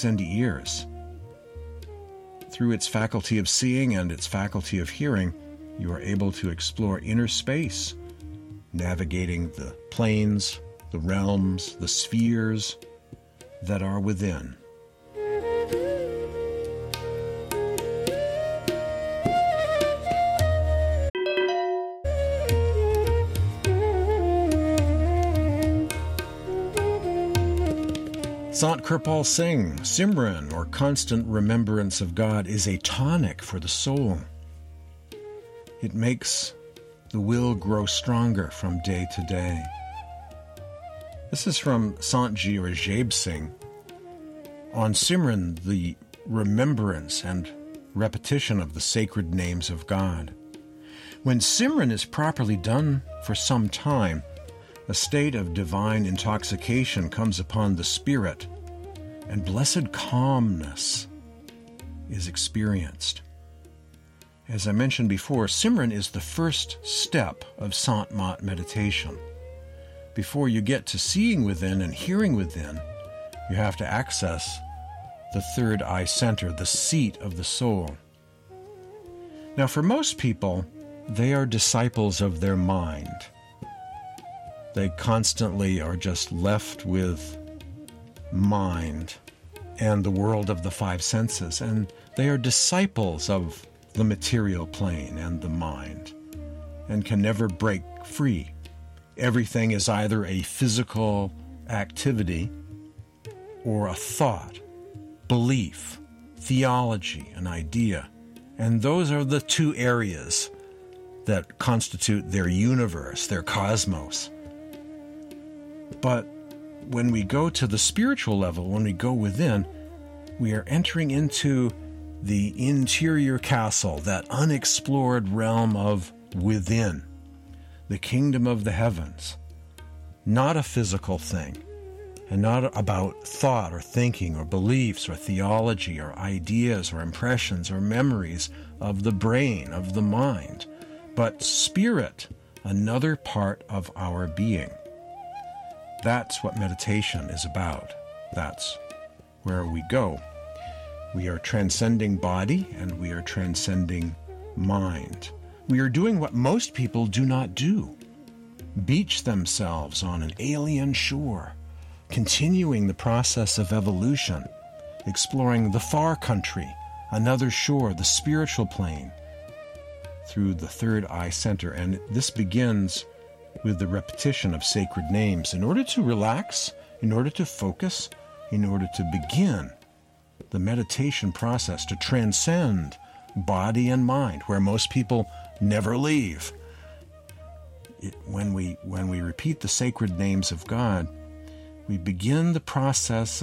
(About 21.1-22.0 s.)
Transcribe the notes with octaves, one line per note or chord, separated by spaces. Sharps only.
F#4
D5
F#4
F5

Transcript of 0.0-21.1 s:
and ears. Through its faculty of seeing and its faculty of hearing, you are able to explore inner space, navigating the planes, the realms, the spheres that are within.